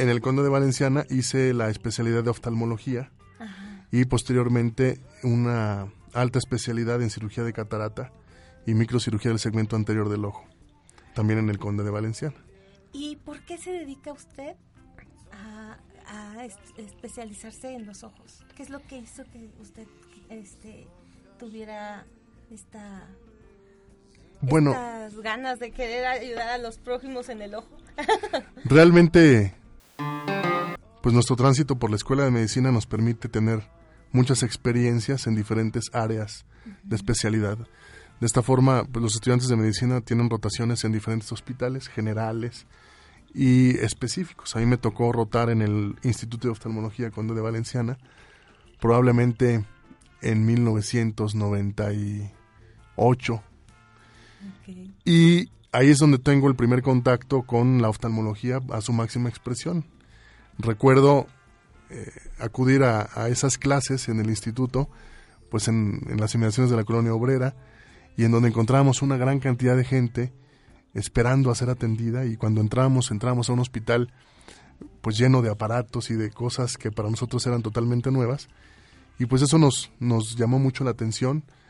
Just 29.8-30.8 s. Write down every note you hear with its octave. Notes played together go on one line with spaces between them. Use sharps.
D3
G3
F3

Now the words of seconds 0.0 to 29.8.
En el Conde de Valenciana hice la especialidad de oftalmología Ajá. y posteriormente una alta especialidad en cirugía de catarata y microcirugía del segmento anterior del ojo, también en el Conde de Valenciana. ¿Y por qué se dedica usted a, a es- especializarse en los ojos? ¿Qué es lo que hizo que usted este, tuviera esta, Bueno, estas ganas de querer ayudar a los prójimos en el ojo? realmente